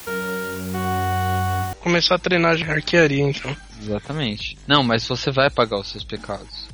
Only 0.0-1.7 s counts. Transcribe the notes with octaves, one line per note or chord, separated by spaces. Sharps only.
F#2 A#4
F#4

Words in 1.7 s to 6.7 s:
Começar a treinar de arquearia, então. Exatamente. Não, mas você vai pagar os seus pecados.